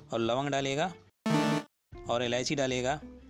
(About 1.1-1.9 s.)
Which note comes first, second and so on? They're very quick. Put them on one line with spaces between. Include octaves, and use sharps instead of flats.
A3 D#3 D4